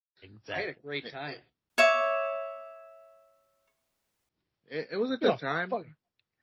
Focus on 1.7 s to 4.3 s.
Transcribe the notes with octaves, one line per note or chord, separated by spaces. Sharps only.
C#5 E5 D6